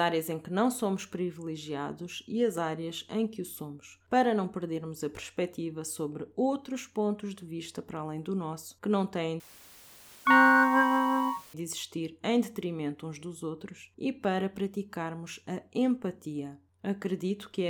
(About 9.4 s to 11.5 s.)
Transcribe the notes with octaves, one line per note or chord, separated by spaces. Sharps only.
C4 A#5 C#6 F#6
B5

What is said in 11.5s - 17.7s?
de existir em detrimento uns dos outros, e para praticarmos a empatia Acredito que é